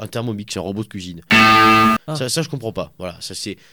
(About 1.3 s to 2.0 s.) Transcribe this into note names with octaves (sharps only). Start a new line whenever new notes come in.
A2